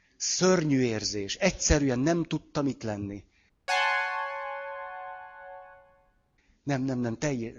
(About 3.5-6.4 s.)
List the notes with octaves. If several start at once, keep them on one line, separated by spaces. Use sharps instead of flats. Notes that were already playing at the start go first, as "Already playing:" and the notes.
C#5 F#5 G#5 A5 C6